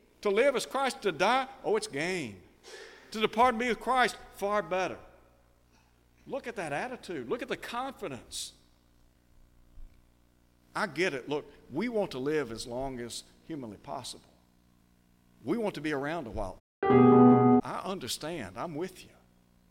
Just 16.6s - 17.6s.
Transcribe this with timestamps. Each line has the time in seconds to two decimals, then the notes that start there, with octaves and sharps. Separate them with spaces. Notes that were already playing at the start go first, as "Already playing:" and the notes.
16.83 G4
16.90 B2 G#4
17.12 B2
17.32 B2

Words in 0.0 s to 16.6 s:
to live as Christ, to die, oh, it's gain. To depart and be with Christ, far better. Look at that attitude. Look at the confidence. I get it. Look, we want to live as long as humanly possible. We want to be around a while.